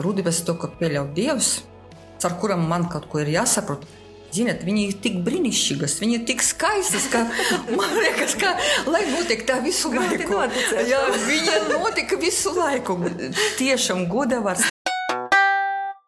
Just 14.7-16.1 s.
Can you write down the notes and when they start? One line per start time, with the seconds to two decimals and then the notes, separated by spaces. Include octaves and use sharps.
14.86 F#5
15.09 B2
15.32 G4